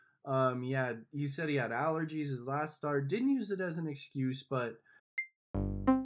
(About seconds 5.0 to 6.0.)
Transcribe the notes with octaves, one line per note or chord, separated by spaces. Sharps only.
C7
G1
C4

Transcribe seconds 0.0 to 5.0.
Um, he had he said he had allergies his last start. Didn't use it as an excuse, but